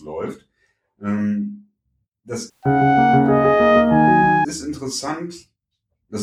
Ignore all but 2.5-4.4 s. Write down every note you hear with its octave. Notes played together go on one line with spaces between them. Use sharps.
C#3 F#5
C#3
A#3
C#3
G#4 D#5
G#4
A#3
A#3
D#3 G#5
F#3
D#3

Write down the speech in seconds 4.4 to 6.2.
ist interessant, das